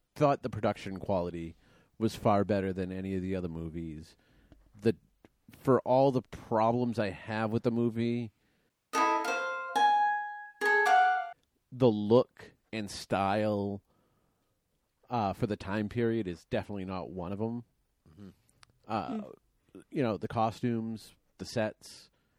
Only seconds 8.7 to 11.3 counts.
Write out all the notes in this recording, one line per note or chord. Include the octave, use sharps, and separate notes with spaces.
E4 F4 A4 D#5
C5 F5
G#5
G#4 A4
F5 F#5 D6